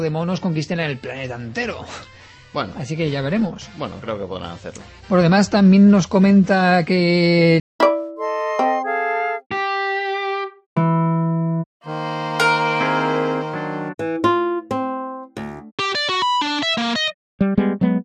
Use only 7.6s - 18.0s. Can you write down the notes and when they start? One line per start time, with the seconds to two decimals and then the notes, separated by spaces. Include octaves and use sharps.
7.80 E4 D5
8.17 A4 D#5 C6
8.59 C4
8.85 G#4 A4 F5
9.51 G4
10.76 E3
11.86 D#3 A#3 C5
12.40 A#4
12.81 C4 E4 G#4
13.54 F#3 D4
13.99 E3
14.24 F4
14.71 C4
15.37 D2
15.79 G4
15.95 D5
16.09 F#4
16.22 B5
16.41 D4
16.63 E5
16.78 A#3
16.96 D#5
17.41 G3
17.57 G3 G#3 B3
17.81 F#3 G#3 B3